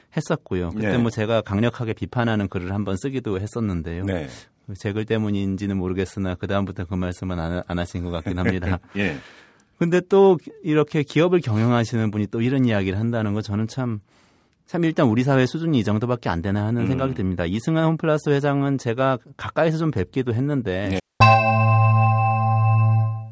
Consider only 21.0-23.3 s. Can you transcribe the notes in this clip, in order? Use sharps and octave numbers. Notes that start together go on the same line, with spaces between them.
A2 G5 C6 E7